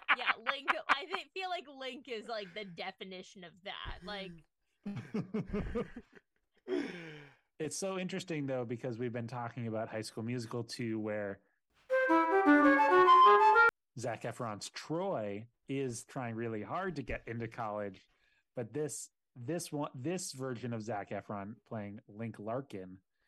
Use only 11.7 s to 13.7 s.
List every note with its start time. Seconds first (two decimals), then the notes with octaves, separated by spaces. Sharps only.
11.90 C5
12.09 E4
12.31 G4
12.46 D4
12.64 C#5
12.78 A5
12.90 F#4
13.06 C6
13.25 G#4
13.39 A5
13.54 A#4